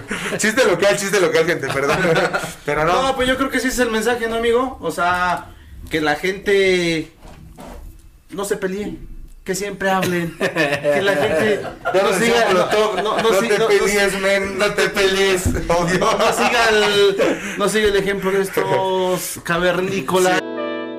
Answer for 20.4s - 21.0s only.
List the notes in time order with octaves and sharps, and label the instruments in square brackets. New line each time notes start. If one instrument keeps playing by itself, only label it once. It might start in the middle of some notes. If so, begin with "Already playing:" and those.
Already playing: [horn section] B2 A3 E4
D5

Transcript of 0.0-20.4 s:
chiste local, chiste local, gente, perdón. Pero no. No, pues yo creo que sí es el mensaje, ¿no, amigo? O sea, que la gente no se pelee. Que siempre hablen. Que la gente no nos siga. No, no, no, no, te no- pelees, men, no te pelees. Obvio. no siga el, no siga el ejemplo de estos Sí, cavernícolas.